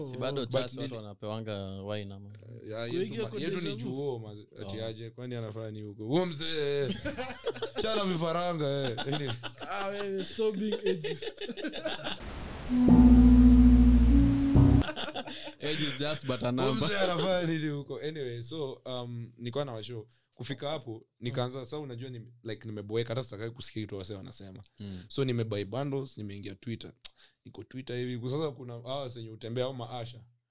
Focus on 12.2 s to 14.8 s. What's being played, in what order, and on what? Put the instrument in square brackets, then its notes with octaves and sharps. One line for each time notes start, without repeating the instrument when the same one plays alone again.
[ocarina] B3
[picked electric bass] A#1 F3 A#3
[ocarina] C#4
[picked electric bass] C2 G2 B2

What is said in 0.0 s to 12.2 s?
si bado church watu wanapewanga wine ama? Yetu ma- kwa yetu ni juo ati aje? Kwani anafanya ni huko? Huo mzee. Chana vifaranga eh. Anyway, ah wewe stop being ageist.